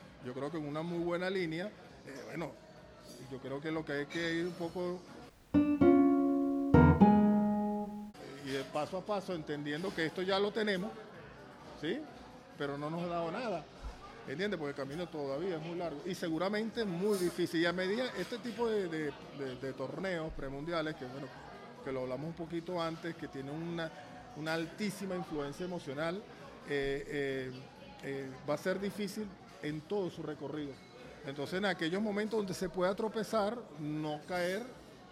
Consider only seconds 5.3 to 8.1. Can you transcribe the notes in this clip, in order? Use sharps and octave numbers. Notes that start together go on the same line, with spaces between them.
D4
C#4 F4
E2 D3 E4 A#4
G#3 G#4 G#5